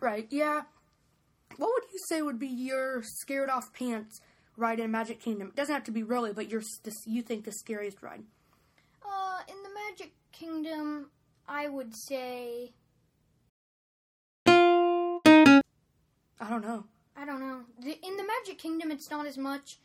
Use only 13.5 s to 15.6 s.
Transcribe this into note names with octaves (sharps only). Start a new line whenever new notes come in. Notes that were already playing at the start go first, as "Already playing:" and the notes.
F4
D#4
C#4